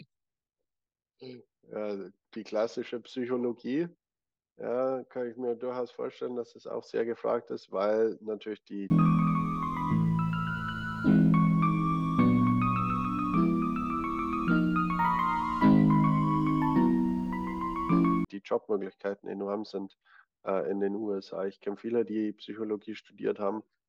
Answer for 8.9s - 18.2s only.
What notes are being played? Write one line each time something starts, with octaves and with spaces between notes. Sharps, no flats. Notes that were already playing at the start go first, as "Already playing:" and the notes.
Already playing: E3 G#3 B3 D4 C#6
D#6
D6
C#6
D6
C#6
C6
B5
A2 E3 A3
E6
F6
F#6
F#6
E3 G#3 C4 D#4
C#6
D6
A#2 F#3 B3 D4 C#6
C#6
D#6
E6
E6
D#6
D#6
F3 G#3 B3 E4 D6
D#6
E6
D6
C#6
D6
D#6
F3 A#3 D#4 F6
D#6
C#6
A#5
B5
C6
D#3 G#3 C4 D#4 B5
C6
C#6
C#6
A5
F#3 B3 E4 A#5
B5
C6
C6
C#6
F3 A3 C#4 E4 D6
C#6